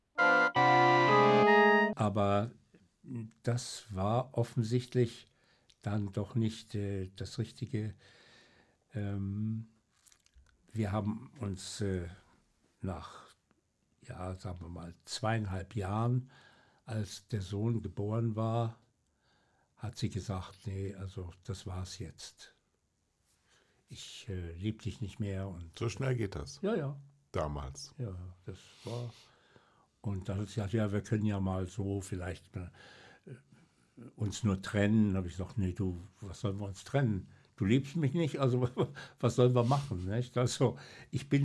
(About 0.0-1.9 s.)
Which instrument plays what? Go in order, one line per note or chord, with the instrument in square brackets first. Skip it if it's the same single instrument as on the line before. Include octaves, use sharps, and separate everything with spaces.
[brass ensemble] F3 B3 D4 [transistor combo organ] B4 C5 [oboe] F5
[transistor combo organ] C3 D4 [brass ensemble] F4 [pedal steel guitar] F#5 [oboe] B5
[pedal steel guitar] G#3 A3 D#6 [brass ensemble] G#4
[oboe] A#5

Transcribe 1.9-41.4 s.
aber das war offensichtlich dann doch nicht äh, das Richtige. Ähm, wir haben uns äh, nach, ja, sagen wir mal, zweieinhalb Jahren, als der Sohn geboren war, hat sie gesagt, nee, also das war's jetzt. Ich äh, lieb dich nicht mehr und So schnell geht das. ja, ja, Damals. ja, das war. Und dann hat sie gesagt, ja, wir können ja mal so vielleicht äh, uns nur trennen. Dann habe ich gesagt, nee, du, was sollen wir uns trennen? Du liebst mich nicht, also was sollen wir machen? Nicht? Also ich bin